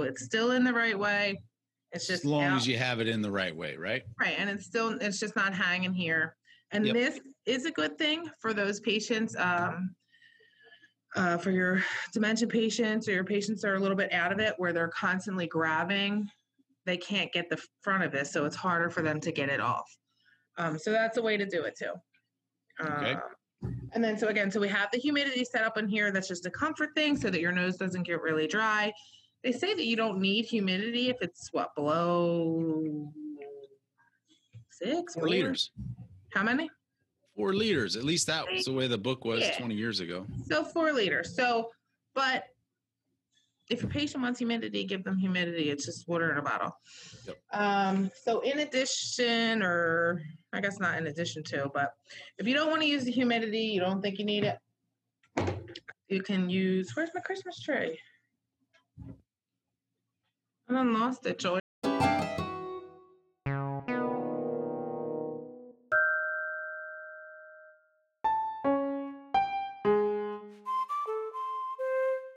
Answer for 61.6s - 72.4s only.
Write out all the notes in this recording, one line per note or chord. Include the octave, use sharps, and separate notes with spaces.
C#4 G4 B4 E5
A#3 D4 E5 F5 G5 A5
D#5 E5
F#4
C#3
B1 A#2 D#3 B3
D#5 E6 F6 G6
A5
C#4
G5
G#3
C6
D6
A4
C6
C5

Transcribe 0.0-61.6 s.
It's still in the right way. It's just as long out- as you have it in the right way, right? right, and it's still it's just not hanging here. And Yep. this is a good thing for those patients, um, uh, for your dementia patients or your patients that are a little bit out of it, where they're constantly grabbing. They can't get the front of this, so it's harder for them to get it off. Um, so that's a way to do it too. Okay. Um, and then, so again, so we have the humidity set up in here. That's just a comfort thing so that your nose doesn't get really dry. They say that you don't need humidity if it's what below six six Four four? liters. How many? Four liters. At least that was the way the book was Yeah. 20 years ago. So four liters. So, but if your patient wants humidity, give them humidity. It's just water in a bottle. Yep. Um, so in addition, or I guess not in addition to, but if you don't want to use the humidity, you don't think you need it, you can use. Where's my Christmas tree? I done lost it, Joel.